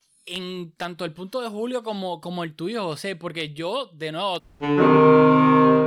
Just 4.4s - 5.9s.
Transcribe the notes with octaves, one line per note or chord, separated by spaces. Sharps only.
D3
F#3
C3 D#3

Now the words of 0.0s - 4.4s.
en tanto el punto de Julio como, como el tuyo, José, porque yo, de nuevo,